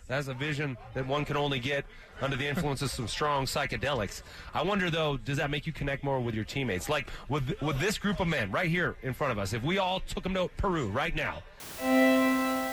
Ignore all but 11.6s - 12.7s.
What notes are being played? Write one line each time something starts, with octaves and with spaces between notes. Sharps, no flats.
C4 E5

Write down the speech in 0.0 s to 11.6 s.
That's a vision that one can only get under the influence of some strong psychedelics. I wonder though, does that make you connect more with your teammates? Like with with this group of men right here in front of us, if we all took them to Peru right now